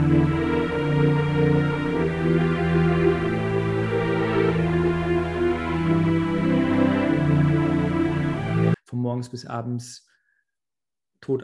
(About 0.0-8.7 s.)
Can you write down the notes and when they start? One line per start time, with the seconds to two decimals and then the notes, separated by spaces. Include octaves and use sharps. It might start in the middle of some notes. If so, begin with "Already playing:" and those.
Already playing: E2 D3 E4
0.26 A#4
0.58 F2 D3
1.86 E2 E3 G4
2.18 F4
2.50 G4
3.15 A2 E3
3.79 A#4
4.12 A4
4.43 E2 E3 F4
5.07 F4
5.40 E4
5.72 G2 E3 E4
6.36 C4
6.68 D4
7.01 F2 D3 E4
8.29 A2 E3 G4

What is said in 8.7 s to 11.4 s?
von morgens bis abends tot